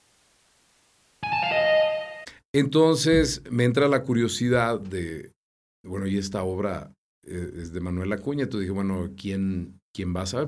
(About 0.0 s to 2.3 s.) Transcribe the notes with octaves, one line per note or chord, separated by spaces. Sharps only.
G#5
A5
F5
D#5